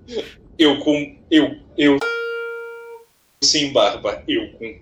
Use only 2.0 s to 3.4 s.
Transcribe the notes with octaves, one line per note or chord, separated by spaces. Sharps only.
A#4